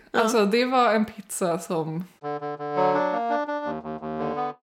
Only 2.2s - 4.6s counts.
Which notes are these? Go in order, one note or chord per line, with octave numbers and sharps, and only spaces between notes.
D3
D3
D3
F#3
D4
A#3
D4
D4
D#2
D#2
D#2
D3
B3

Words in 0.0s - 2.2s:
Ja. Alltså det var en pizza som,